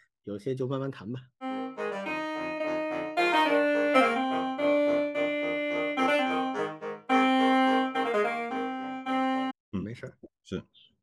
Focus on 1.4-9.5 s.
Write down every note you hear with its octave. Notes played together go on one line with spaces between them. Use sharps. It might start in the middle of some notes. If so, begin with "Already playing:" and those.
Already playing: C4
G#2 D#3
G#2 D#3 G#3
G3
F2 D3 D#4
F2 D3
F2 D3 D#4
F2 D3
G#2 D#3 F4
D#4
G#2 D#3 D4
G#2 D#3
C4
G#2 D#3 A#3
C4
F2 C3 D#3
F2 C3 D#3 D4
F2 C3 D#3
F2 C3 D#3 D4
F2 D#3
F2 D#3
F2 D#3 C4
D4
C4
F2 D#3
G#2 D#3
G#2 D#3
G#2 D#3 C4
G#2 D#3
G#2 D#3
G#2 D#3 C4
A#3
G#3
G#2 D#3 A#3
G#2 D#3 C4
G2 D3
G2 D3 C4
D3